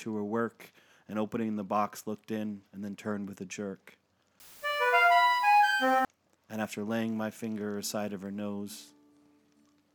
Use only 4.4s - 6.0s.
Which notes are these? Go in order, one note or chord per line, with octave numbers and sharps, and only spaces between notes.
D5
B4
F5
B5
G#5
G6
C4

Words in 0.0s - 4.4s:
to her work, and opening the box, looked in, and then turned with a jerk